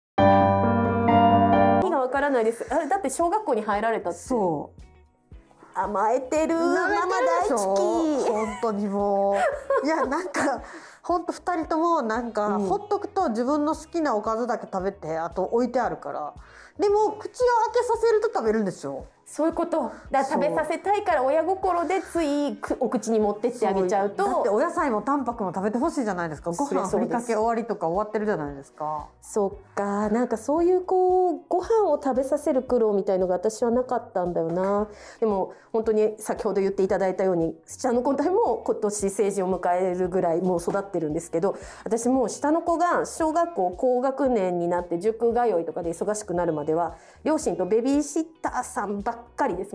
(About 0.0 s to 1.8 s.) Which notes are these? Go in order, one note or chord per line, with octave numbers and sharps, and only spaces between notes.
G2 D5 G5
G2
A#3
A#3
G2 F5 A#5
G2
A#3 D5 G5